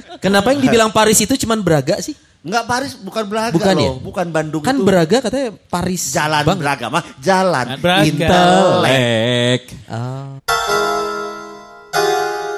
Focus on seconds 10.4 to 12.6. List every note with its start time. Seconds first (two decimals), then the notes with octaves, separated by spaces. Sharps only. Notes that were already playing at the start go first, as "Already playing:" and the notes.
10.48 A#4 E5 F5 G5 A5 C#6
10.68 G#3 E4 F5
11.93 F4 G4 G#4 D#5 F5 F#5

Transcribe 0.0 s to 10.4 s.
kenapa yang dibilang Paris itu cuman Braga sih Enggak Paris, bukan Braga Bukan loh. ya? Bukan Bandung Kan itu. Braga katanya Paris. Jalan Bang. Braga mah jalan Braga. intelek. Lek. Ah.